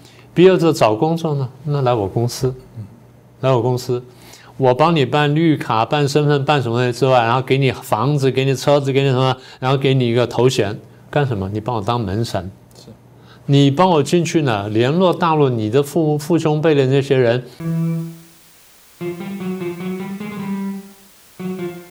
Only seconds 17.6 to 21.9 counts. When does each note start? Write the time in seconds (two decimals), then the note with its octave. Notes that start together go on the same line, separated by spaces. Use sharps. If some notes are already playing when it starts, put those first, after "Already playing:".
Already playing: E3
19.01 F3
19.20 G3
19.40 F#3
19.61 F3
19.80 F#3
20.00 G3
20.20 G#3
20.32 G#3
20.39 G3
21.40 F#3
21.59 F3